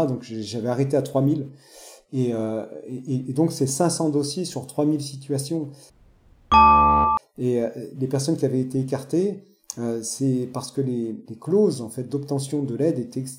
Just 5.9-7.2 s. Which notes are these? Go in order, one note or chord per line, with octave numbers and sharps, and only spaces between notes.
D2 A5 D6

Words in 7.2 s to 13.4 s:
Et euh, les personnes qui avaient été écartées, euh, c'est parce que les, clauses en fait d'obtention de l'aide étaient